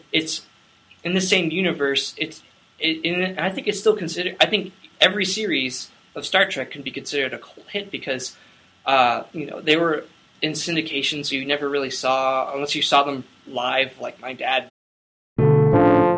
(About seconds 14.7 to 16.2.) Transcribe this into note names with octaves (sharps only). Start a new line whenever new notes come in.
B2 D3 A3
A2 F3 C#4 D4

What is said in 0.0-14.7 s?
It's in the same universe. It's it, I think it's still considered. I think every series of Star Trek can be considered a cult hit because uh, you know they were in syndication, so you never really saw unless you saw them live, like my dad